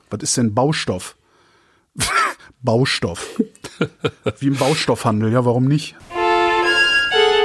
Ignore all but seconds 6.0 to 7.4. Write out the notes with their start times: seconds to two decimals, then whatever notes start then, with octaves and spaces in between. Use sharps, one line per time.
6.12 F4 A4
6.63 F6 G#6
7.11 G#4 A4 F#5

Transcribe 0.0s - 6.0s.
Was ist denn Baustoff? Baustoff. Wie im Baustoffhandel, ja, warum nicht?